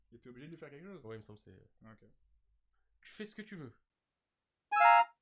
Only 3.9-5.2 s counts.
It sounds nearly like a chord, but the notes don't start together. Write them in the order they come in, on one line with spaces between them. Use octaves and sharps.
G#5 E6 F5 A#5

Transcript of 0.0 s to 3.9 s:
Et t'es obligé de lui faire quelque chose? Ouais, il me semble que c'est. Ok. Tu fais ce que tu veux.